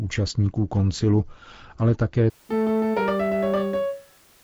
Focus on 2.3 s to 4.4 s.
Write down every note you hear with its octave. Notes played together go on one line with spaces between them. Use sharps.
A3 A4
A4
A4
G3 A#4
D5
E5
E5
C#5
D5
C#5
C#5